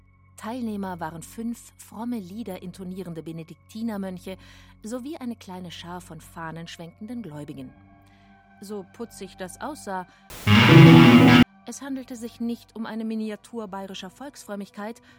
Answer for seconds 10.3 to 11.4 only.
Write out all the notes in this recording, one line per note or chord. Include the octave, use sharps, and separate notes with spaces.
G#2
A#2
B2
C#3 E3
B2 B3
B2
A#2 E3
B3
A#2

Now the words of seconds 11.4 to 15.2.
es handelte sich nicht um eine Miniatur bayerischer Volksfrömmigkeit,